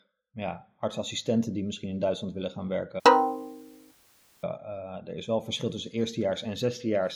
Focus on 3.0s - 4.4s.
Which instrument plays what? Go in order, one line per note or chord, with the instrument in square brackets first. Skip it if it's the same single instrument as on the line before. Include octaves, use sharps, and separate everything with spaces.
[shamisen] D#3 C4 B4